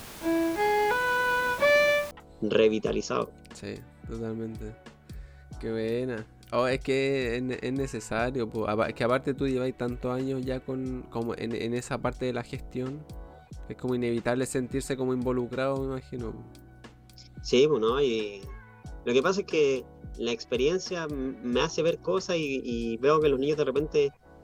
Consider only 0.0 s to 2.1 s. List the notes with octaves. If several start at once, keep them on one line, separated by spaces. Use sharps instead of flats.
E4
G#4
B4
D5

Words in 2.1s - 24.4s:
revitalizado. Sí, totalmente. Qué buena. Oh, es que es, ne- es necesario, po. Que aparte tú lleváis tantos años ya con como en, en esa parte de la gestión, es como inevitable sentirse como involucrado, me imagino. po. Sí, bueno, y lo que pasa es que la experiencia me hace ver cosas y, y veo que los niños de repente